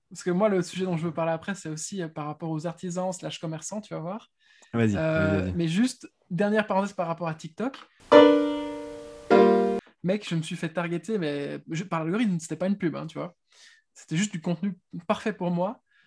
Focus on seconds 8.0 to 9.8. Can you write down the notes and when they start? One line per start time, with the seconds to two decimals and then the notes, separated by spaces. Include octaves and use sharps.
8.12 D4 A#4 B4 D5
9.30 G3 A#3 F4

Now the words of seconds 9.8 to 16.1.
Mec, je me suis fait targeter, mais je, par l'algorithme, c'était pas une pub, hein, tu vois. C'était juste du contenu parfait pour moi.